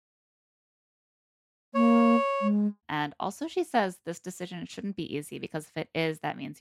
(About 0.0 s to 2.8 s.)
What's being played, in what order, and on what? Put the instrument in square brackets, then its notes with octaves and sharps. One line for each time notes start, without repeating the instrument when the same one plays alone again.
[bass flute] A#3 [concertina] C#5
[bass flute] G#3